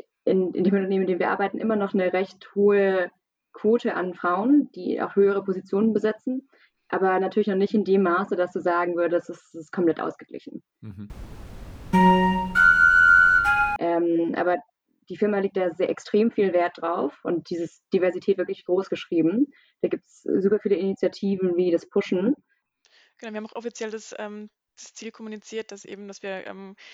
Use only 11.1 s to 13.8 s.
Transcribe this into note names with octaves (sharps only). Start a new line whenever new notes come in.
F#3 A#5
F6 F#6
G#5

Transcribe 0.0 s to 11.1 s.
in, in dem Unternehmen, in dem wir arbeiten, immer noch eine recht hohe Quote an Frauen, die auch höhere Positionen besetzen aber natürlich noch nicht in dem Maße, dass du sagen würdest, es ist komplett ausgeglichen. Mhm.